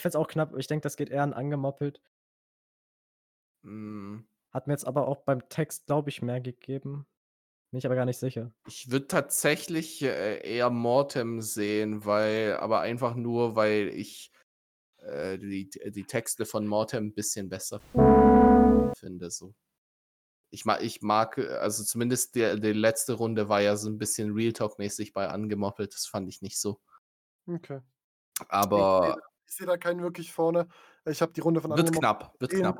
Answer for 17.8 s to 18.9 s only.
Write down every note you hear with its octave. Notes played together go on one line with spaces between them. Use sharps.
C#2 A3 B3 C#4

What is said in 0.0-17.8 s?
finde es auch knapp. Ich denke, das geht eher an angemoppelt. Hm. Hat mir jetzt aber auch beim Text, glaube ich, mehr gegeben. Bin ich aber gar nicht sicher. Ich würde tatsächlich äh, eher Mortem sehen, weil, aber einfach nur, weil ich äh, die, die Texte von Mortem ein bisschen besser